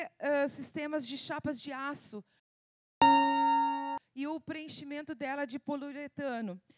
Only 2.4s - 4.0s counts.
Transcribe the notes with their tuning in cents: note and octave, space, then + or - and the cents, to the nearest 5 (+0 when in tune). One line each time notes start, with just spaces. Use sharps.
C#4 +0 A#5 -25